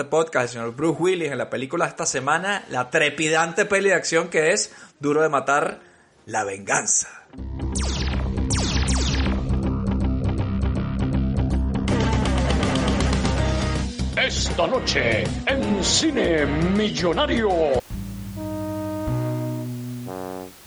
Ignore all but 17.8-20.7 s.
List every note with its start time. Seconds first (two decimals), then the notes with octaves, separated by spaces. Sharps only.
17.90 A1 G2
18.38 D#4
19.07 B2
20.07 F#2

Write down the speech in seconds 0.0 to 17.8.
podcast, el señor Bruce Willis, en la película de esta semana, la trepidante peli de acción que es Duro de Matar, La Venganza. Esta noche en Cine Millonario,